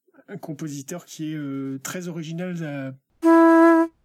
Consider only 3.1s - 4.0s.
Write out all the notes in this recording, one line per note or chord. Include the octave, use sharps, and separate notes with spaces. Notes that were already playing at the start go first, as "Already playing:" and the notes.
E4